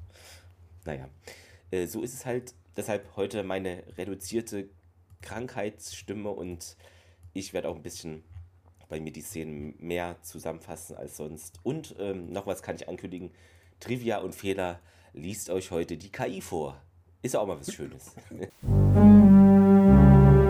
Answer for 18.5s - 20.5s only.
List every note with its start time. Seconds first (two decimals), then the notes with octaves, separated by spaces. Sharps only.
18.66 G1 G2
18.95 G#3
19.26 G3
19.85 C#2 C#3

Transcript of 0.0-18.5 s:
naja. Äh, so ist es halt. Deshalb heute meine reduzierte Krankheitsstimme und ich werde auch ein bisschen bei mir die Szenen mehr zusammenfassen als sonst. Und ähm, noch was kann ich ankündigen. Trivia und Fehler liest euch heute die KI vor. Ist auch mal was Schönes.